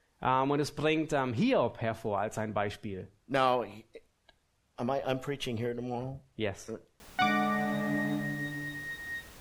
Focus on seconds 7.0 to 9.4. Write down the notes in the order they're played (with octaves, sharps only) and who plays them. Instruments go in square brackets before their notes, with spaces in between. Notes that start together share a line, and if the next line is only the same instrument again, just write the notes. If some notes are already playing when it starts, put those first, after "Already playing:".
[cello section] D3 D4 [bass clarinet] G#3 [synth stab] F#5 D6 [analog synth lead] A#6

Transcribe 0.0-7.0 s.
Ähm, und es bringt ähm, Hiob hervor als ein Beispiel. Now, am I, I'm preaching here tomorrow. Yes.